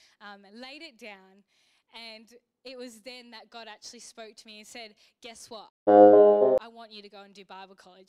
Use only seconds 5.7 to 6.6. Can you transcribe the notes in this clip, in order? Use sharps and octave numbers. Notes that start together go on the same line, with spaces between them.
G#2
G#3
C3